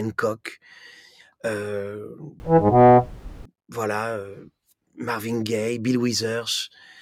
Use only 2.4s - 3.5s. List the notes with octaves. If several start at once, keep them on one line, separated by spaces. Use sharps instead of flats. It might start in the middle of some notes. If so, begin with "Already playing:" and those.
E3
G#2
B2